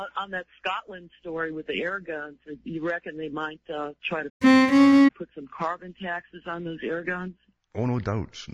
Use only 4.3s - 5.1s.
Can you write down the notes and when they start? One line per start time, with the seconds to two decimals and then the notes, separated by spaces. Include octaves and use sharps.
4.43 C4
4.72 C#4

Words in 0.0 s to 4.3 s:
on that Scotland story with the air guns, you reckon they might uh, try to